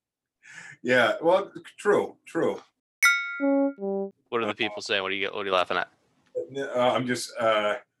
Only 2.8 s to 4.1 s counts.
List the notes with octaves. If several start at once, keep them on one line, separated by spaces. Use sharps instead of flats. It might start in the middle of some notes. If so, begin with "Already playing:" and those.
F6 B6 C#7
C#4
G3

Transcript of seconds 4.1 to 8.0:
What are the people saying? What are you what are you laughing at? Uh, I'm just uh,